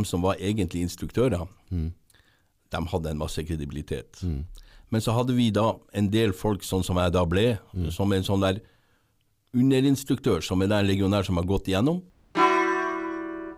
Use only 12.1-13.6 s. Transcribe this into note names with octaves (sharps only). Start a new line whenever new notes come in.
G3 E4 F#4